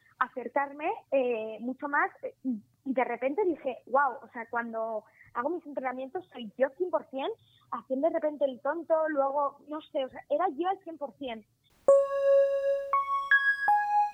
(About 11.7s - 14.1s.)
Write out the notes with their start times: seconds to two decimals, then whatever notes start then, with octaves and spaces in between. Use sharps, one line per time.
11.88 C#5
12.93 C#6
13.31 G#6
13.68 G#5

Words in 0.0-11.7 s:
Acercarme eh, mucho más y de repente dije, wow, o sea, cuando hago mis entrenamientos soy yo 100%, haciendo de repente el tonto, luego, no sé, o sea, era yo al 100%.